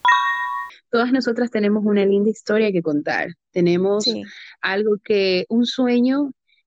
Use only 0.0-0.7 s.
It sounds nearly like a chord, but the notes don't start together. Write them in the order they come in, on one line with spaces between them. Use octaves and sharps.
B5 A#6 C#6